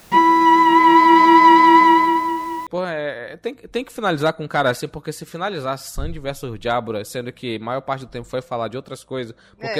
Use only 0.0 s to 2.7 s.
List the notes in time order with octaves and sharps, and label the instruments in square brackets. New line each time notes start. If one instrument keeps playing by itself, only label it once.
[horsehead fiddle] E4 B5